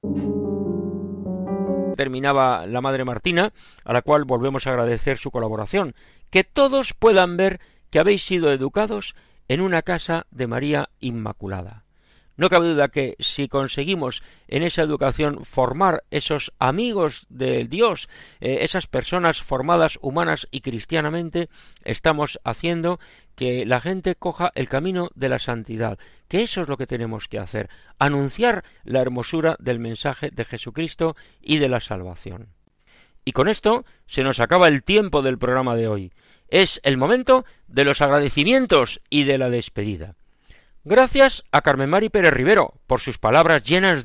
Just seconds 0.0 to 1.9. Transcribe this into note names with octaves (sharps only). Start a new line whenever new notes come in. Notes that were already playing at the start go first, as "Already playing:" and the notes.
F#2 D3 G3 G#3 G#4
G#3 G#4
G3 G4
F3 F4
F#3 F#4
G3 G4
C#4 C#5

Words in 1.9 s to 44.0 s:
terminaba la Madre Martina, a la cual volvemos a agradecer su colaboración. Que todos puedan ver que habéis sido educados en una casa de María Inmaculada. No cabe duda que si conseguimos en esa educación formar esos amigos del Dios, eh, esas personas formadas humanas y cristianamente, estamos haciendo que la gente coja el camino de la santidad, que eso es lo que tenemos que hacer, anunciar la hermosura del mensaje de Jesucristo y de la salvación. Y con esto se nos acaba el tiempo del programa de hoy. Es el momento de los agradecimientos y de la despedida. Gracias a Carmen Mari Pérez Rivero por sus palabras llenas